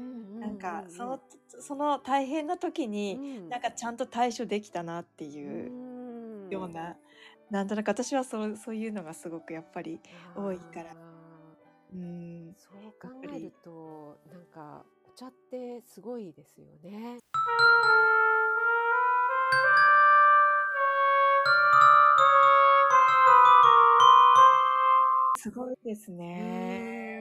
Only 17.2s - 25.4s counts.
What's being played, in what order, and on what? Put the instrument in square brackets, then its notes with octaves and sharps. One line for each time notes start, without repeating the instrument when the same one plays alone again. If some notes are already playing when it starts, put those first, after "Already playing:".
[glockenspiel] E6
[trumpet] A#4
[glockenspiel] F6
[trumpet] A4 [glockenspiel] F6
[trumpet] A#4
B4
C5
[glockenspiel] G6
[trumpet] D5
[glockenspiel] G#6
[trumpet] C#5
[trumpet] D5 [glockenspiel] F6
[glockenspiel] D#6
E6
[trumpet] C#5 [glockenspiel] D#6
[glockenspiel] D#6
[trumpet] C5 [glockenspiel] C6
[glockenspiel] E6
[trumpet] B4 [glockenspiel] D#6
[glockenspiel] D6
[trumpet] A#4 [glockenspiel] C#6
[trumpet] B4 [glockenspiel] C6
[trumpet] C5 [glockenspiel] C6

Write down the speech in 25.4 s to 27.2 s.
すごいですね。